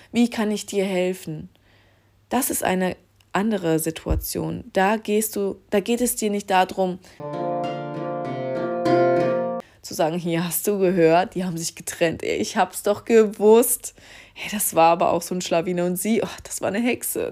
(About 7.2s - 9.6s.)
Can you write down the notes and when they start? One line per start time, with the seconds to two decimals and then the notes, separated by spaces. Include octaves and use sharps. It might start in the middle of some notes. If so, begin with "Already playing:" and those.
Already playing: D3
7.33 F3 A#3
7.64 D3 F5
7.94 F3 A#3
8.25 C3
8.55 F3 A#3
8.85 C3 F4
9.16 F3 A#3